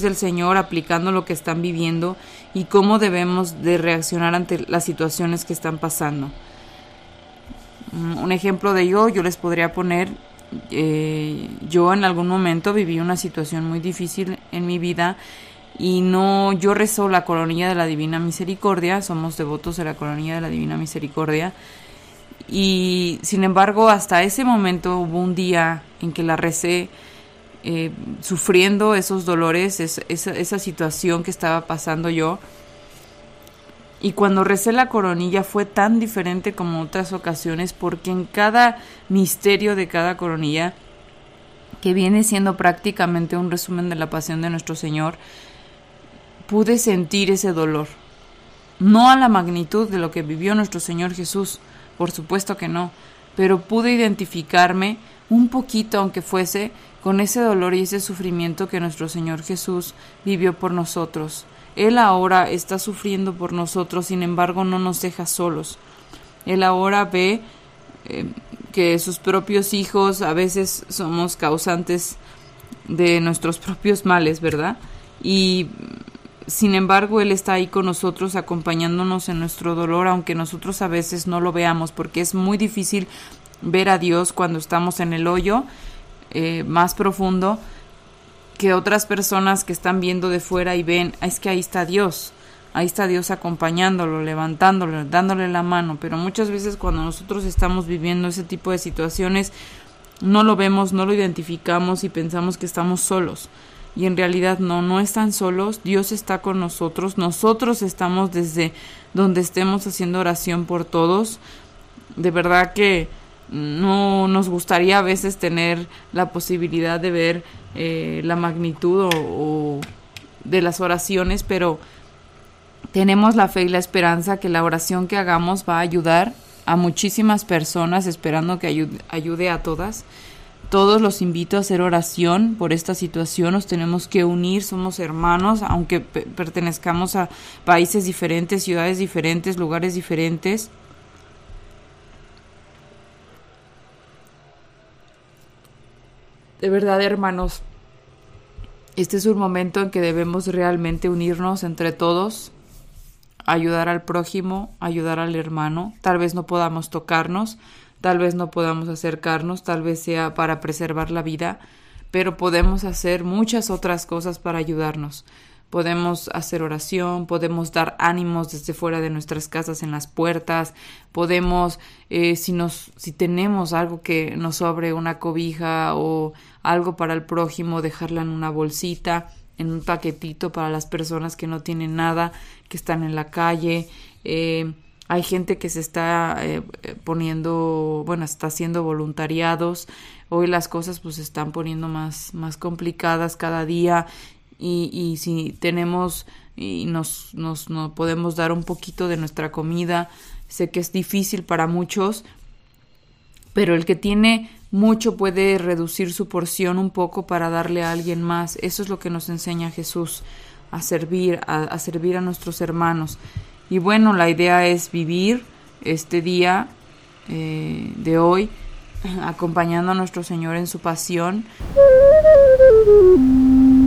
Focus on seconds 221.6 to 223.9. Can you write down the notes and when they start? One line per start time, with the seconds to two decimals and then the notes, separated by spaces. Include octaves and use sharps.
221.77 C#5
221.89 C5
222.00 C#5
222.12 D#5
222.23 D#5
222.35 C#5
222.47 C5
222.59 C5
222.70 A4
222.86 G#4
223.01 F#4
223.16 C4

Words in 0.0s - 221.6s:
del Señor aplicando lo que están viviendo y cómo debemos de reaccionar ante las situaciones que están pasando. Mm, un ejemplo de ello yo les podría poner, eh, yo en algún momento viví una situación muy difícil en mi vida y no, yo rezo la colonia de la Divina Misericordia, somos devotos de la colonia de la Divina Misericordia y sin embargo hasta ese momento hubo un día en que la recé eh, sufriendo esos dolores, esa situación que estaba pasando yo y cuando recé la coronilla fue tan diferente como otras ocasiones porque en cada misterio de cada coronilla, que viene siendo prácticamente un resumen de la pasión de nuestro Señor, pude sentir ese dolor. No a la magnitud de lo que vivió nuestro Señor Jesús, por supuesto que no, pero pude identificarme un poquito, aunque fuese, con ese dolor y ese sufrimiento que nuestro Señor Jesús vivió por nosotros. Él ahora está sufriendo por nosotros, sin embargo no nos deja solos. Él ahora ve eh, que sus propios hijos a veces somos causantes de nuestros propios males, ¿verdad? Y sin embargo, Él está ahí con nosotros, acompañándonos en nuestro dolor, aunque nosotros a veces no lo veamos, porque es muy difícil ver a Dios cuando estamos en el hoyo eh, más profundo que otras personas que están viendo de fuera y ven, ah, es que ahí está Dios, ahí está Dios acompañándolo, levantándolo, dándole la mano, pero muchas veces cuando nosotros estamos viviendo ese tipo de situaciones, no lo vemos, no lo identificamos y pensamos que estamos solos. Y en realidad no, no están solos, Dios está con nosotros, nosotros estamos desde donde estemos haciendo oración por todos. De verdad que no nos gustaría a veces tener la posibilidad de ver eh, la magnitud o, de las oraciones, pero tenemos la fe y la esperanza que la oración que hagamos va a ayudar a muchísimas personas, esperando que ayude, ayude a todas. Todos los invito a hacer oración por esta situación, nos tenemos que unir, somos hermanos, aunque pertenezcamos a países diferentes, ciudades diferentes, lugares diferentes. De verdad, hermanos, este es un momento en que debemos realmente unirnos entre todos, ayudar al prójimo, ayudar al hermano. Tal vez no podamos tocarnos, tal vez no podamos acercarnos, tal vez sea para preservar la vida, pero podemos hacer muchas otras cosas para ayudarnos. podemos hacer oración, podemos dar ánimos desde fuera de nuestras casas en las puertas, podemos, eh, si nos, si tenemos algo que nos sobre una cobija o algo para el prójimo, dejarla en una bolsita, en un paquetito para las personas que no tienen nada, que están en la calle. Eh, hay gente que se está eh, poniendo, bueno, está haciendo voluntariados. Hoy las cosas pues se están poniendo más, más complicadas cada día y, y si tenemos y nos, nos, podemos dar un poquito de nuestra comida, sé que es difícil para muchos, pero el que tiene mucho puede reducir su porción un poco para darle a alguien más. Eso es lo que nos enseña Jesús, a servir, a, servir a nuestros hermanos. Y bueno, la idea es vivir este día eh, de hoy acompañando a nuestro Señor en su pasión,